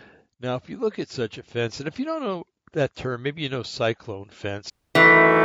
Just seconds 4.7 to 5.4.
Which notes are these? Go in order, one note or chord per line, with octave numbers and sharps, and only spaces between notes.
F#2 D#3 E3 A3